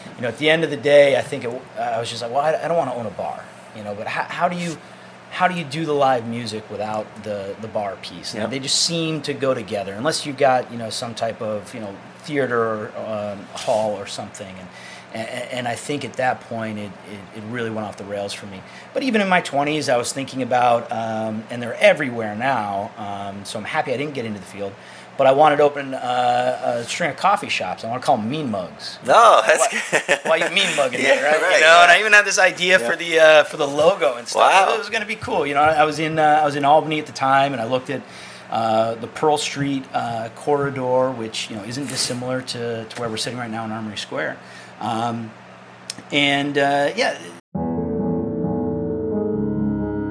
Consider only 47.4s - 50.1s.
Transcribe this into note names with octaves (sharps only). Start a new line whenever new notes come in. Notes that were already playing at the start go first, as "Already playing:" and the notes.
E2 E3
F#2 A3
E2 A2
G#2 A3
E2
A3
A3
G#3
C#2
C#2
G#3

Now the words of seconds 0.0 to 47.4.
you know, at the end of the day, I think it, I was just like, well, I, I don't want to own a bar, you know, but how, how do you, how do you do the live music without the the bar piece? Yep. They just seem to go together, unless you've got, you know, some type of, you know, theater um, hall or something, and. And, and I think at that point, it, it, it really went off the rails for me. But even in my 20s, I was thinking about, um, and they're everywhere now, um, so I'm happy I didn't get into the field. But I wanted to open uh, a string of coffee shops. I want to call them Mean Mugs. No, that's Why, why you mean mugging Yeah, it, right? right, You know, and. I even had this idea Yeah. for the uh, for the logo and stuff. Wow. It was going to be cool. You know, I was in uh, I was in Albany at the time, and I looked at uh, the Pearl Street uh, corridor, which you know isn't dissimilar to, to where we're sitting right now in Armory Square, um, and uh, yeah,